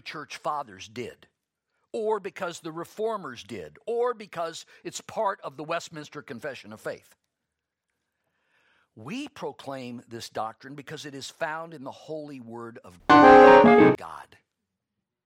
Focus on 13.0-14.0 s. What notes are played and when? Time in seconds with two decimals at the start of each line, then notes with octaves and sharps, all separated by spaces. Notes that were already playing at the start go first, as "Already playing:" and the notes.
13.10 D4 F#5 C6
13.22 C4 G#4 G5
13.44 C#5 A#5
13.64 A#3 G#4 E5 F5
13.78 C4 D#4 A4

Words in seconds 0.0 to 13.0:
church fathers did, or because the reformers did, or because it's part of the Westminster Confession of Faith. We proclaim this doctrine because it is found in the holy word of